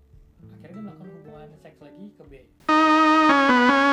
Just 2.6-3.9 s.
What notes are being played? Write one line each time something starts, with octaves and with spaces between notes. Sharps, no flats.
D#4
C#4
B3
C#4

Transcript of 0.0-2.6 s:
Akhirnya dia melakukan hubungan seks lagi ke B.